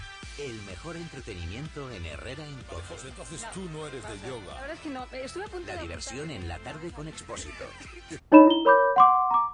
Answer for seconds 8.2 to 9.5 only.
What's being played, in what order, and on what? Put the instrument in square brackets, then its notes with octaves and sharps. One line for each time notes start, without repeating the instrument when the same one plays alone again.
[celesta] D4 D#4 C#5 D#5 B5 E7
E4 G7
A#4 C#5 B5 D6 G6
F#5 C6 D6
A#5 D6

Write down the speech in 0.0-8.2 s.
El mejor entretenimiento en Herrera en Cope. Pues entonces tú no eres de La yoga. verdad es que no, estuve a punto La de diversión en la tarde con Expósito.